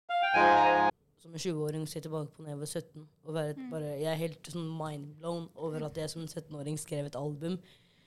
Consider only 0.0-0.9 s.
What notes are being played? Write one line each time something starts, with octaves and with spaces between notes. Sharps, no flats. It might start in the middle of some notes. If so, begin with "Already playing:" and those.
F5
G5
G#2 F3 G#3 G#5
A#5
G#5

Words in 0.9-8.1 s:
som en 20-åring, se tilbake på når jeg var 17. Og være mm. bare, jeg er helt sånn mindblown over at jeg som 17-åring skrev et album